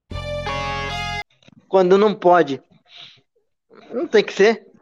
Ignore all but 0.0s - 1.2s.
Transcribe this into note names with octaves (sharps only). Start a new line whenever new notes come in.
F1 F2 D5
G#4 C#5
G#4 F5